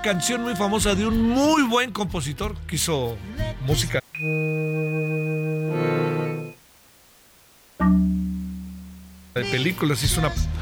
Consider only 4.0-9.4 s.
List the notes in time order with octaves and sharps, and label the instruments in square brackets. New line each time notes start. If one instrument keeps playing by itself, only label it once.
[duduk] D#3 [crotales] D#7
[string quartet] B2 F3 A4
[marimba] D2 F#3 D4 A5 D6 A#6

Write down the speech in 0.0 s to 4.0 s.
canción muy famosa de un muy buen compositor que hizo música